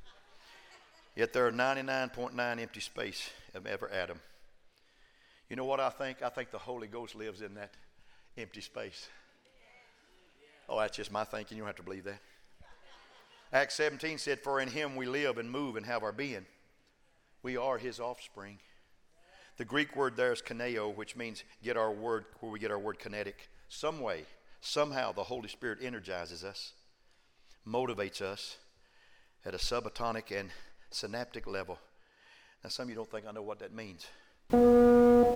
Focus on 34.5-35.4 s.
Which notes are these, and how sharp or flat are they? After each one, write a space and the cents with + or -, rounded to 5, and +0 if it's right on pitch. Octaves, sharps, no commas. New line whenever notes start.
B3 -40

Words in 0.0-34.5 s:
Yet there are 99.9 empty space of every atom. You know what I think? I think the Holy Ghost lives in that empty space. Oh, that's just my thinking. You don't have to believe that. Acts 17 said, For in him we live and move and have our being. We are his offspring. The Greek word there is kineo, which means get our word, where we get our word kinetic. Some way, somehow, the Holy Spirit energizes us, motivates us at a subatomic and synaptic level. Now, some of you don't think I know what that means.